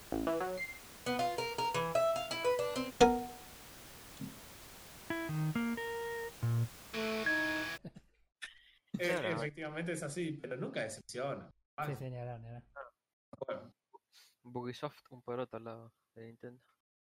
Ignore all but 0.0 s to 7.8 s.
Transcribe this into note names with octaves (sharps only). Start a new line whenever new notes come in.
A1
E3
F#3
C7
B3
F4
A#4
A#4
E3
E5
F5
E4
B4
D4
C4
B3 A#4 G#5
E4
D#3
A#3
A#4
A#2
E3 A3 F#4
D#4 G#6